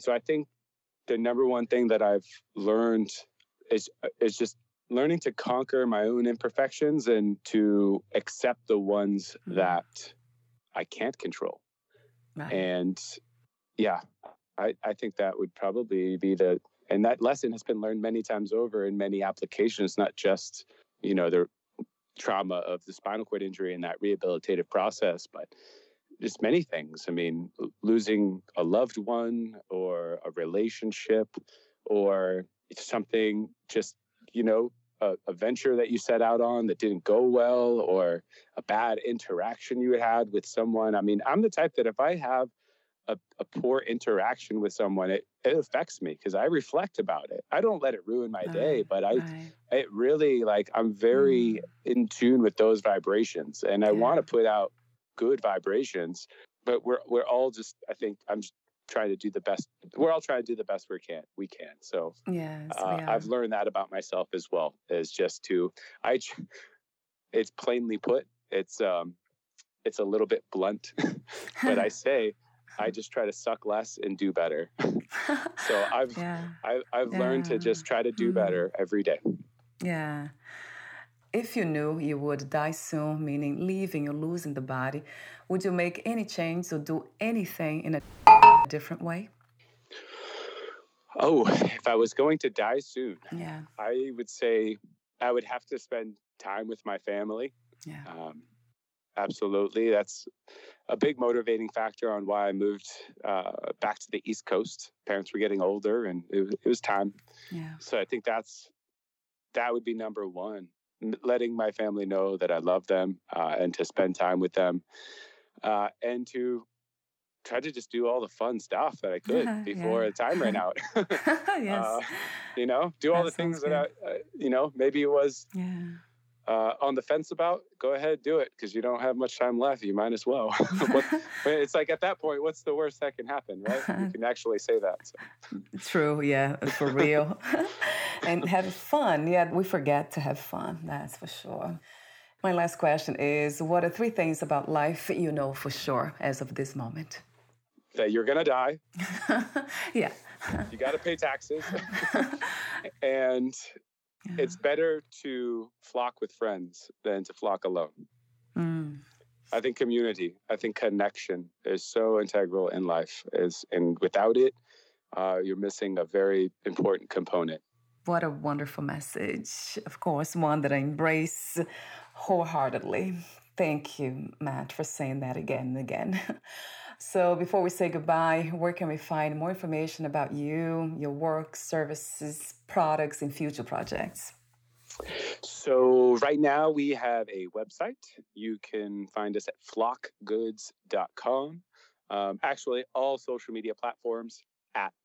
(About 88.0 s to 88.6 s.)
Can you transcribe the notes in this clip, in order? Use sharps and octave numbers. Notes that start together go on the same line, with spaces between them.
A5
A#5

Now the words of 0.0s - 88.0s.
so I think the number one thing that I've learned is is just learning to conquer my own imperfections and to accept the ones mm-hmm. that I can't control. Right. And yeah, I, I think that would probably be the and that lesson has been learned many times over in many applications, not just you know the trauma of the spinal cord injury and that rehabilitative process, but just many things. I mean, losing a loved one or a relationship or something just, you know, a, a, venture that you set out on that didn't go well or a bad interaction you had with someone. I mean, I'm the type that if I have a, a poor interaction with someone, it, it affects me because I reflect about it. I don't let it ruin my day, but I, right. it really like I'm very mm. in tune with those vibrations, and I want to put out good vibrations. But we're we're all just I think I'm trying to do the best. We're all trying to do the best we can. We can. So yes, uh, I've learned that about myself as well. Is just to I. It's plainly put. It's um, it's a little bit blunt, but I say I just try to suck less and do better. so I've yeah. I, have yeah. learned to just try to do better every day. Yeah. If you knew you would die soon, meaning leaving or losing the body, would you make any change or do anything in a